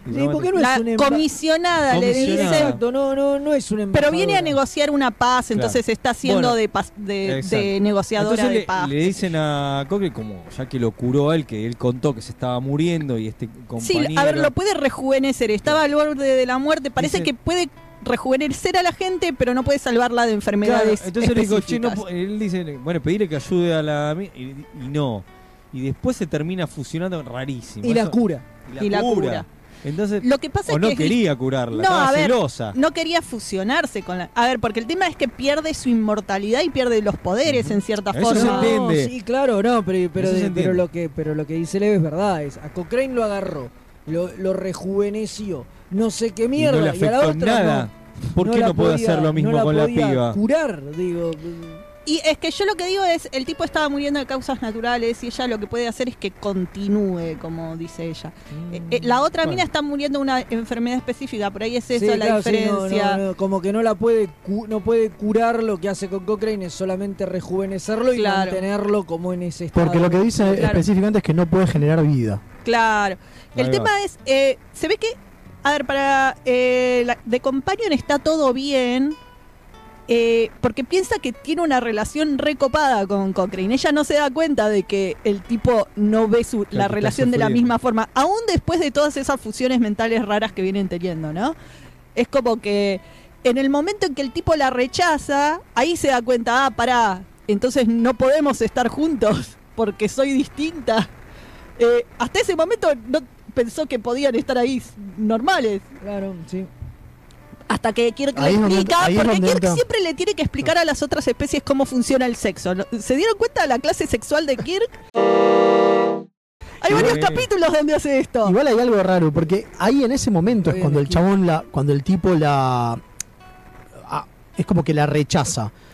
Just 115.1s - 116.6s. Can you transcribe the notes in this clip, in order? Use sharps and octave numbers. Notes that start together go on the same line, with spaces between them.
E3 G3 A#3